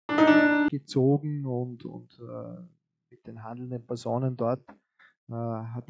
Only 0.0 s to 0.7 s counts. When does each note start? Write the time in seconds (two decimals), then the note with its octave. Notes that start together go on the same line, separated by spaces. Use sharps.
0.09 D4
0.18 D#4
0.27 D4